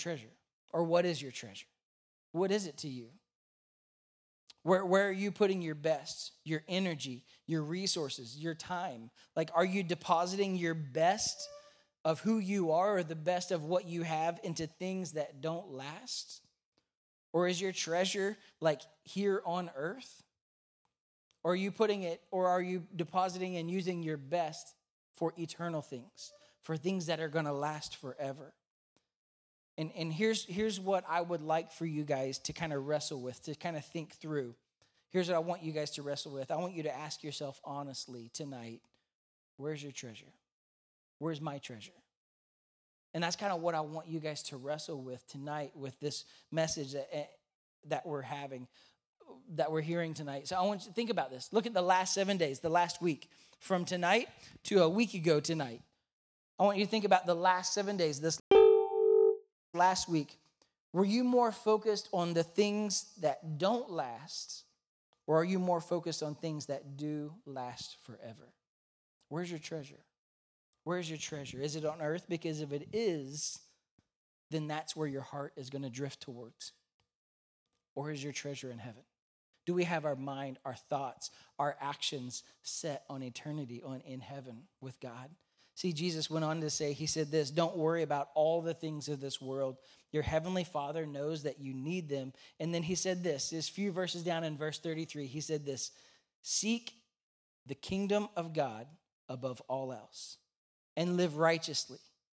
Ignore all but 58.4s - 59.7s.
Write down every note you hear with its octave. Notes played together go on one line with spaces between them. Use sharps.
G4 A4